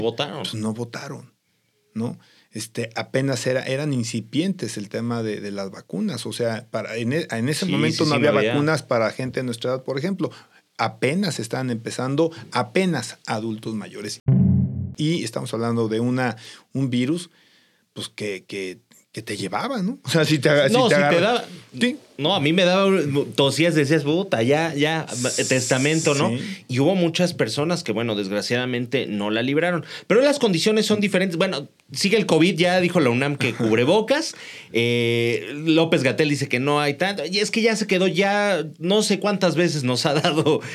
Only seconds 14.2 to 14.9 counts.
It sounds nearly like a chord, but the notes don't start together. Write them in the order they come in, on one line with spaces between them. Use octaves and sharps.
C3 F#3 G#3 F#2